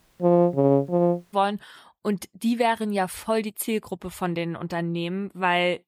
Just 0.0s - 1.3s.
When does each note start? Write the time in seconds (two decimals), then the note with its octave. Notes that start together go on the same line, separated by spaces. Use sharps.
0.22 F3
0.55 C#3
0.89 F3